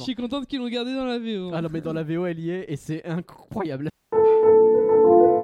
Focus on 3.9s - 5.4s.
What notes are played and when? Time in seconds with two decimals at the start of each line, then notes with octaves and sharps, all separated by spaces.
4.12 A4
4.43 A4
4.74 B4
4.89 A4
5.04 F4
5.20 B4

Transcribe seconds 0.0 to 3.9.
suis contente qu'ils l'ont gardé dans la VO. Ah non mais dans la VO elle y est et c'est incroyable.